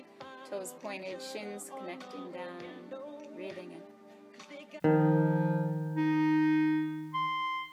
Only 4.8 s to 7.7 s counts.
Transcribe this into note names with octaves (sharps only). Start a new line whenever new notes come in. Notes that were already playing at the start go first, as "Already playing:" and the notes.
D#3 F3
D#4
C6